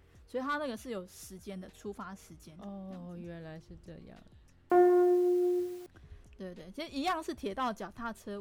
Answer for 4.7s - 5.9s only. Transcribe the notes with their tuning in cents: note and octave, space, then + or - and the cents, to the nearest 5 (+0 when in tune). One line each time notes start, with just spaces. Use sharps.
F4 +40